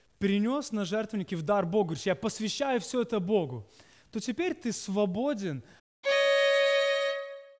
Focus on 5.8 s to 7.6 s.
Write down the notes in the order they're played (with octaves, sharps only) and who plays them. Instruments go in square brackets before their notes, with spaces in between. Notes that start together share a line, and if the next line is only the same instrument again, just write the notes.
[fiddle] C#5 D#5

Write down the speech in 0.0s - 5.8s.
принес на жертвенники в дар Богу, я посвящаю все это Богу, то теперь ты свободен